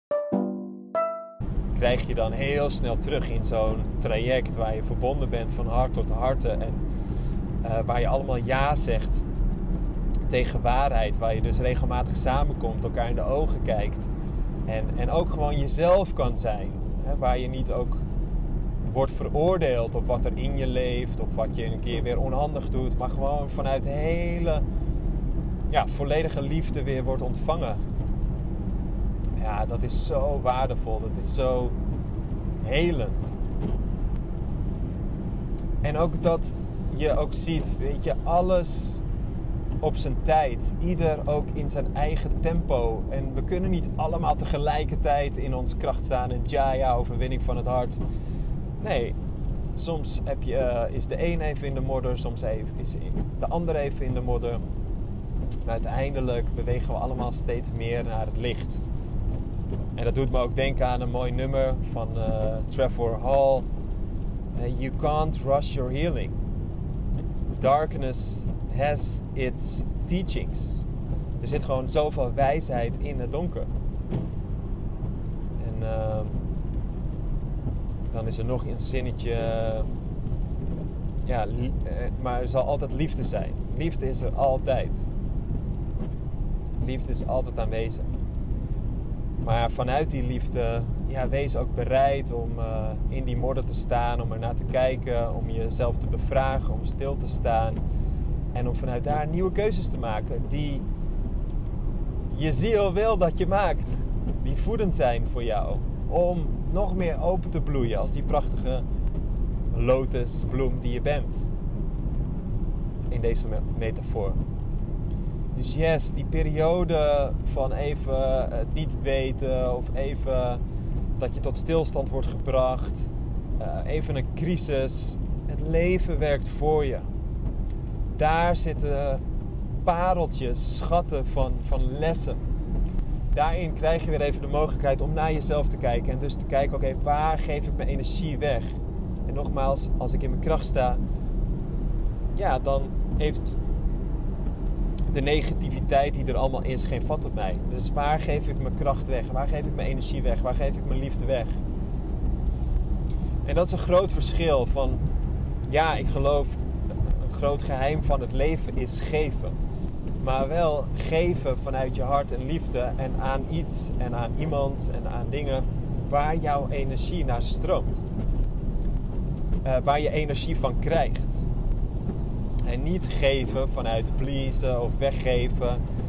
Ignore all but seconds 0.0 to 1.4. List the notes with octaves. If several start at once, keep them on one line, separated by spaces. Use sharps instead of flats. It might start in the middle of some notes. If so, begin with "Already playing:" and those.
D5
G3 B3 D4 F4
E5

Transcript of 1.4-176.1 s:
krijg je dan heel snel terug in zo'n traject waar je verbonden bent van hart tot hart en uh, waar je allemaal ja zegt tegen waarheid. Waar je dus regelmatig samenkomt, elkaar in de ogen kijkt. En, en ook gewoon jezelf kan zijn. Hè, waar je niet ook wordt veroordeeld op wat er in je leeft. Op wat je een keer weer onhandig doet. Maar gewoon vanuit hele ja, volledige liefde weer wordt ontvangen. Ja, dat is zo waardevol. Dat is zo helend. En ook dat je ook ziet, weet je, alles op zijn tijd. Ieder ook in zijn eigen tempo. En we kunnen niet allemaal tegelijkertijd in ons kracht staan en Jaya, overwinning van het hart. Nee, soms heb je, uh, is de een even in de modder, soms even, is de ander even in de modder. Maar uiteindelijk bewegen we allemaal steeds meer naar het licht. En dat doet me ook denken aan een mooi nummer van uh, Trevor Hall. Uh, you can't rush your healing. Darkness has its teachings. Er zit gewoon zoveel wijsheid in het donker. En uh, dan is er nog een zinnetje. ja, eh, maar er zal altijd liefde zijn. Liefde is er altijd. Liefde is altijd aanwezig. Maar vanuit die liefde, ja, wees ook bereid om uh, in die modder te staan, om er naar te kijken, om jezelf te bevragen, om stil te staan en om vanuit daar nieuwe keuzes te maken die je ziel wil dat je maakt. Die voedend zijn voor jou. Om nog meer open te bloeien als die prachtige lotusbloem die je bent. In deze metafoor. Dus yes, die periode van even het niet weten of even dat je tot stilstand wordt gebracht. Uh, even een crisis. Het leven werkt voor je daar zitten pareltjes, schatten van, van lessen. Daarin krijg je weer even de mogelijkheid om naar jezelf te kijken. En dus te kijken, oké, waar geef ik mijn energie weg? En nogmaals, als ik in mijn kracht sta, ja, dan heeft de negativiteit die er allemaal is geen vat op mij. Dus waar geef ik mijn kracht weg? Waar geef ik mijn energie weg? Waar geef ik mijn liefde weg? En dat is een groot verschil van, ja, ik geloof groot geheim van het leven is geven. Maar wel geven vanuit je hart en liefde en aan iets en aan iemand en aan dingen waar jouw energie naar stroomt. Uh, waar je energie van krijgt. En niet geven vanuit pleasen of weggeven